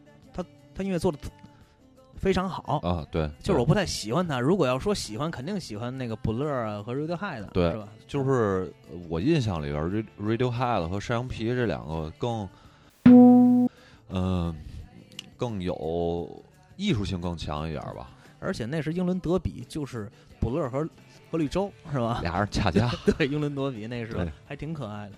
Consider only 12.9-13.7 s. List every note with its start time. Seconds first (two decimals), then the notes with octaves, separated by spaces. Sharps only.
13.06 B3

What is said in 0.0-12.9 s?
他，他音乐做的。非常好啊，对，就是我不太喜欢他。如果要说喜欢，肯定喜欢那个 Blur 和 Radiohead，对，是吧？就是 我印象里边，Radiohead 和山羊皮这两个更，